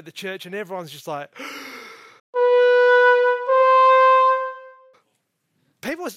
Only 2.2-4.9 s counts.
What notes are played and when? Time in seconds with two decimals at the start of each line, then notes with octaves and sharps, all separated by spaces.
2.36 B4
3.49 C5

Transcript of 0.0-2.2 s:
at the church, and everyone's just like,